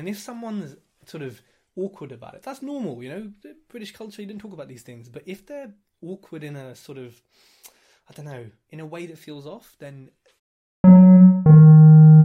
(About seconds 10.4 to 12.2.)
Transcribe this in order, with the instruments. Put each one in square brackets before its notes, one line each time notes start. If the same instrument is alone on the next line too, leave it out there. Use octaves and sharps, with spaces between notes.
[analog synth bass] F#3
D#3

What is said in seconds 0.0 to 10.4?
And if someone's sort of awkward about it. That's normal, you know. British culture, you didn't talk about these things. But if they're awkward in a sort of, I don't know, in a way that feels off, then